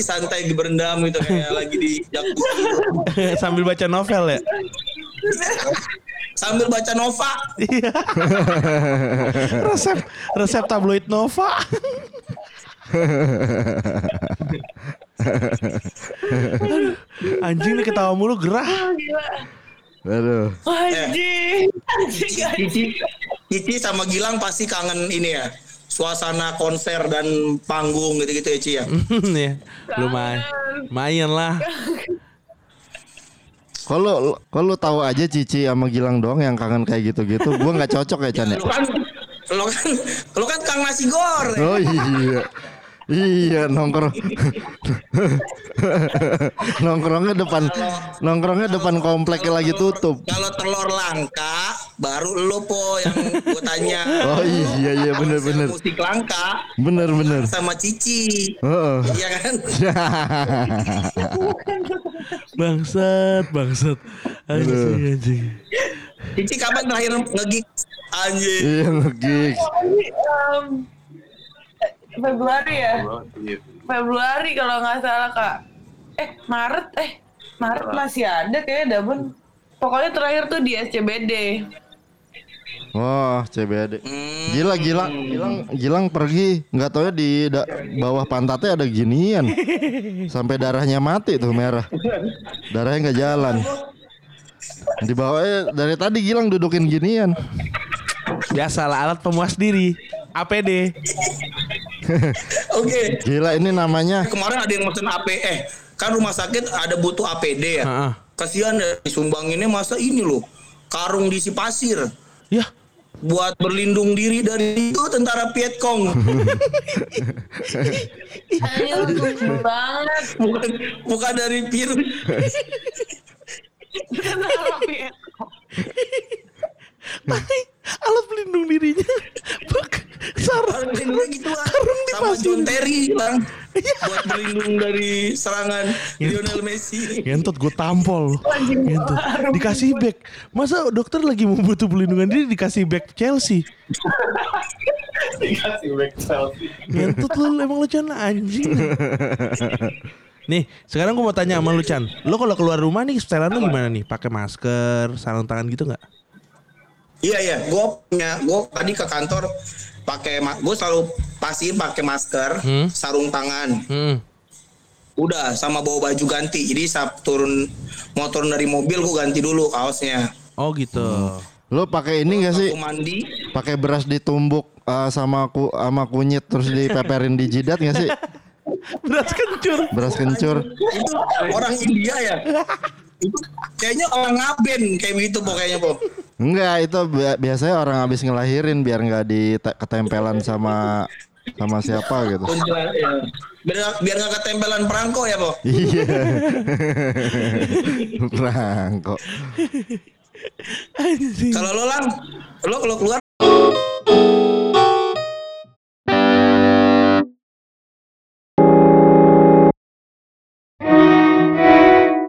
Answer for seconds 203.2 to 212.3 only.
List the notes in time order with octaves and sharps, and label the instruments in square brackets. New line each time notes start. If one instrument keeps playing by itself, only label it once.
[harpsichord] A2 A3 C#4 F4 F#4 G#4
C5 D#5
G3 B3 E4 G#4 A4
F#4 G4 A4 B4 F#5 G5
D#5
[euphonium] B3 [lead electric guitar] D4 G4
[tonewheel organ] E3 G3 C#4 G#4
[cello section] E3 D#4 F#4
D#4 E4 F#4 B4